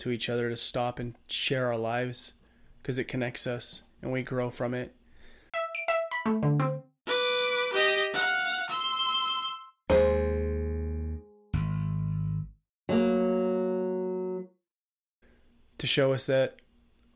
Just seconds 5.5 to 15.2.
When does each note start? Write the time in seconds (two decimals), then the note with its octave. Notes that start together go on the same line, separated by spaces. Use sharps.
5.54 E5
5.75 D7
5.88 E5
6.11 B5
6.26 A3
6.43 D3
6.60 C4
7.06 B4 D6
7.73 G4 D#5
8.13 F5 F#5
8.69 C6 E6
9.90 D#2 G#3 G#4 C5
11.53 G#1
12.89 F#3 A#3